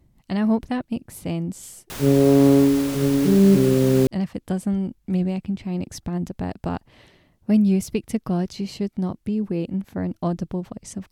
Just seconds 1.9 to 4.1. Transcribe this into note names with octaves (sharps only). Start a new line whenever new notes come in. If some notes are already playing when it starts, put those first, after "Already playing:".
C#3
C#3
G3
C3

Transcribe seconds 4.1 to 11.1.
And if it doesn't, maybe I can try and expand a bit. But when you speak to God, you should not be waiting for an audible voice of